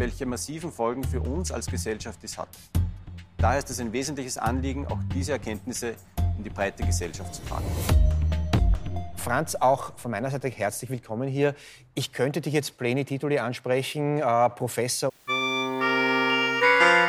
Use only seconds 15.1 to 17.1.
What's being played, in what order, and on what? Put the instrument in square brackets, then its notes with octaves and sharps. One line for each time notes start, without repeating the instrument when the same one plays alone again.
[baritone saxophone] C3 [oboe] D6
[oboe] A#4 [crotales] D6
[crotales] F7
[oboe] C#4 [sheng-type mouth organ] B4 [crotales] A#6 C7 C#7
[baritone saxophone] F3